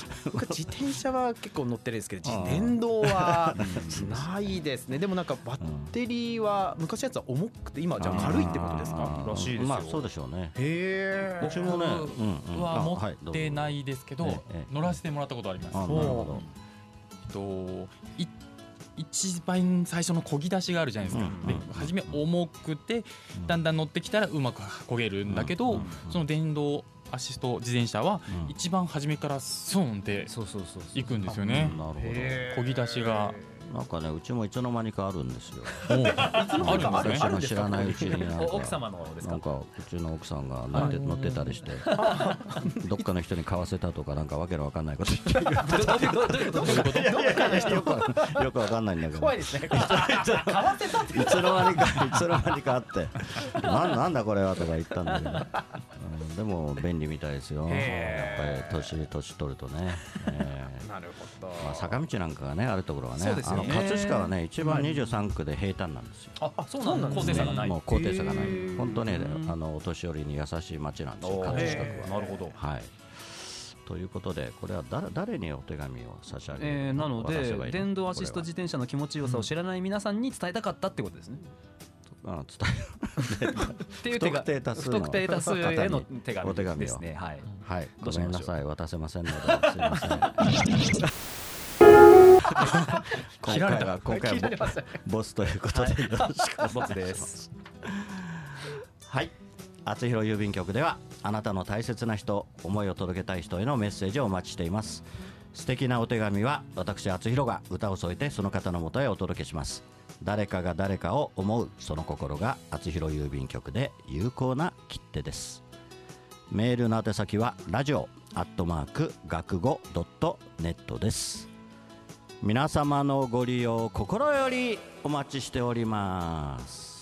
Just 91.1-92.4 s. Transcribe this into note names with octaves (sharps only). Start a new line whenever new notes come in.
F4 G#4
F#4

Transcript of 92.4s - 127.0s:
今回は今回はボボスということでよろしくお願いします。はい。厚弘郵便局ではあなたの大切な人思いを届けたい人へのメッセージをお待ちしています。素敵なお手紙は私厚弘が歌を添えてその方のもとへお届けします誰かが誰かを思うその心が厚弘郵便局で有効な切手です。メールの宛先はラジオアットマーク学語ドットネットです。皆様のご利用心よりお待ちしております。